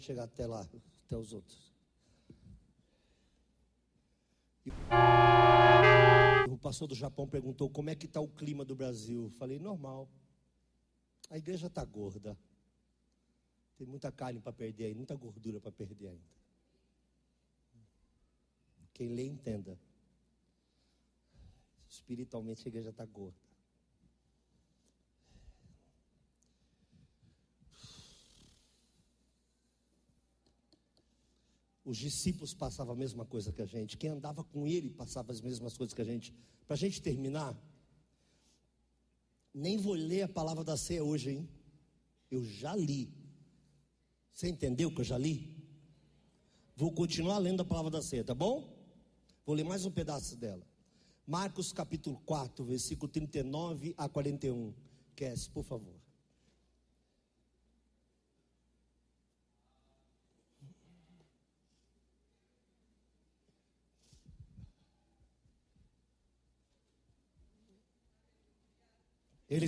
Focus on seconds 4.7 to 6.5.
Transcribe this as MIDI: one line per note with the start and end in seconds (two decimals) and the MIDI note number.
4.91 6.42 47
4.91 5.77 65
4.91 5.77 74
4.91 5.77 80
5.82 6.41 67
5.82 6.41 68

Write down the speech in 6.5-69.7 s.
o pastor do Japão perguntou como é que está o clima do Brasil. Falei, normal. A igreja está gorda. Tem muita carne para perder aí, muita gordura para perder ainda. Quem lê, entenda. Espiritualmente a igreja está gorda. Os discípulos passavam a mesma coisa que a gente. Quem andava com ele passava as mesmas coisas que a gente. Para a gente terminar, nem vou ler a palavra da ceia hoje, hein? Eu já li. Você entendeu que eu já li? Vou continuar lendo a palavra da ceia, tá bom? Vou ler mais um pedaço dela. Marcos capítulo 4, versículo 39 a 41. Quer, por favor. Ele